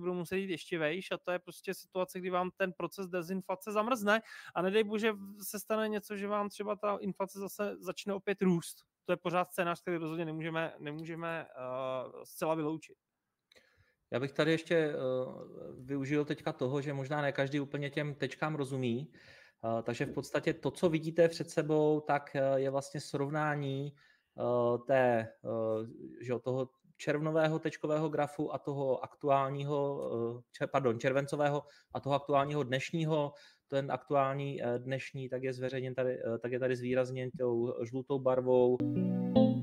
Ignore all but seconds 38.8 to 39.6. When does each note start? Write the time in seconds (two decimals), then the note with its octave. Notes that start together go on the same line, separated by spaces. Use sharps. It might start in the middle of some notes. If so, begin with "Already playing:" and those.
Already playing: B2 B3 D4
38.96 F#3
39.35 B2 A3 C4